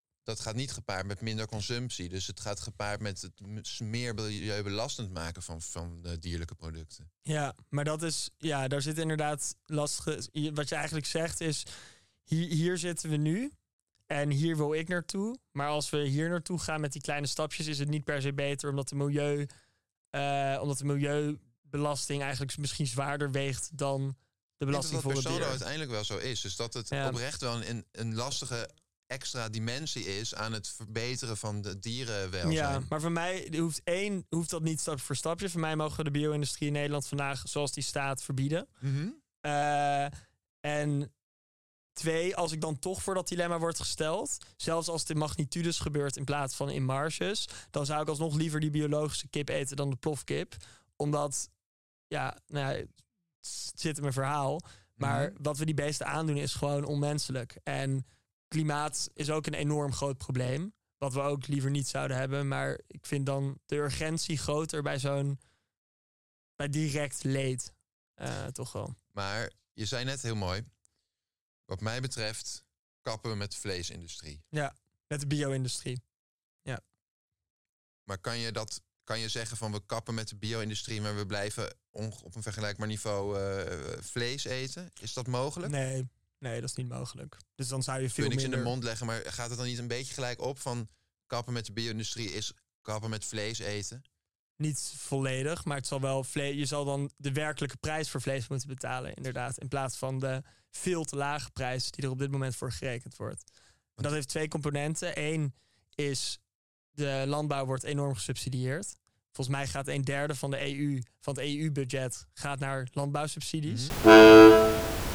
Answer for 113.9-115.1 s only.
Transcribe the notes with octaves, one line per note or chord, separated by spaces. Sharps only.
A2 E4